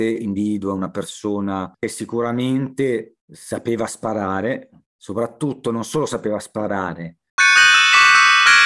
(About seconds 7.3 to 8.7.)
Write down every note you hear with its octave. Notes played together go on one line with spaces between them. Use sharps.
C#6 F#6 G6 A6 C#7 D#7
D#6 F#6 G6 A#6 D#7 F#7
E6 E7
C#6 D6 B6 E7
C#6 E6 F#6 C#7
C#6 F6 F#6 G#6 A#6 D7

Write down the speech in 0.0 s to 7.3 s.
individua una persona che sicuramente sapeva sparare, soprattutto non solo sapeva sparare,